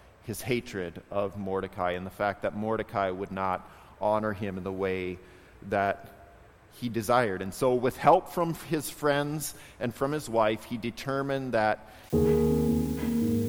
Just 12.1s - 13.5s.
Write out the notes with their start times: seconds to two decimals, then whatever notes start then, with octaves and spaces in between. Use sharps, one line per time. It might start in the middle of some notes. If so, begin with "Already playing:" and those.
12.13 D#2 G#4
12.31 D#3
12.49 C4
12.67 D#2
12.85 A#3
13.03 A#3
13.21 G#2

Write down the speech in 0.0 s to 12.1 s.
his hatred of Mordecai and the fact that Mordecai would not honor him in the way that he desired. And so, with help from his friends and from his wife, he determined that